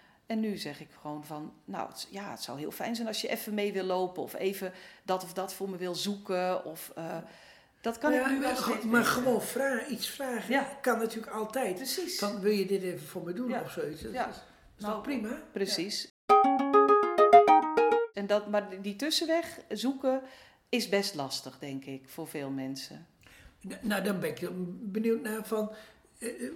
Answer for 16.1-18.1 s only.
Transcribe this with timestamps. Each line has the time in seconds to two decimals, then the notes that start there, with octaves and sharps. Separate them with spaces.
16.29 G#4 G5
16.44 C#4
16.59 C#4
16.73 G#4
16.88 G#4
17.03 F4
17.18 G#4 D#5
17.33 G#4 F5
17.48 D#4 G5
17.62 D#4
17.77 A#4 G#5
17.91 A#4